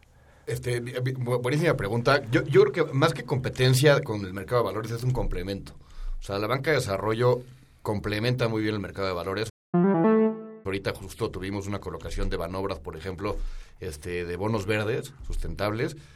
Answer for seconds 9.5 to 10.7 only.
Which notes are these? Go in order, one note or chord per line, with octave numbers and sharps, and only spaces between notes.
F3
G3
E3
A3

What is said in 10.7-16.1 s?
Ahorita justo tuvimos una colocación de Banobras, por ejemplo, este, de bonos verdes sustentables,